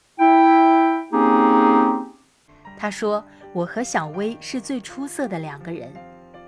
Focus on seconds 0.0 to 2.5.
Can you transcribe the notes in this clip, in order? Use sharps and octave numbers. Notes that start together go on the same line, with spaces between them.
E4 G5
A#3 C4 C#4 D#4 G4 G#4